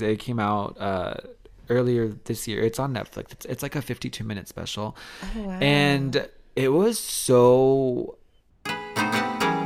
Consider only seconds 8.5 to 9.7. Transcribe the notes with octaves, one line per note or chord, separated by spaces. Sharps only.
G#4 B4
C3 A3 B3 D#4 C5
B3 C4 G4 B4 F#5 A5
E3 F#3 G3 C#4 G#4 A#4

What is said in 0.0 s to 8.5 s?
It came out uh earlier this year. It's on Netflix. It's it's like a 52 minute special. Oh wow. and it was so